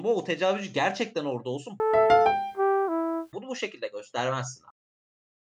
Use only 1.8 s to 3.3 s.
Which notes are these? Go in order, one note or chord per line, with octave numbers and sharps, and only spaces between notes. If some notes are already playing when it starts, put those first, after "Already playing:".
Already playing: A4
E5
F5
G5
G4
E4